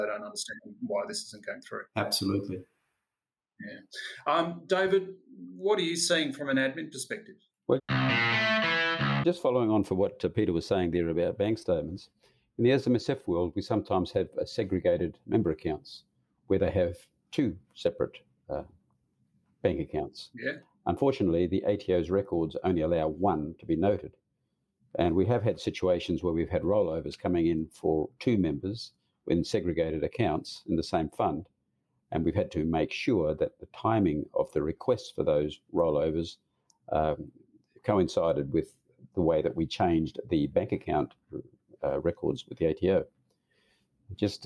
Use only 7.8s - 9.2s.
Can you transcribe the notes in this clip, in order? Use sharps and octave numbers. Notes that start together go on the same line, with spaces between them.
C2
A#2
A3
E3
C#2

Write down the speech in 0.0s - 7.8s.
they don't understand why this isn't going through. Absolutely. Yeah. Um, David, what are you seeing from an admin perspective? Well,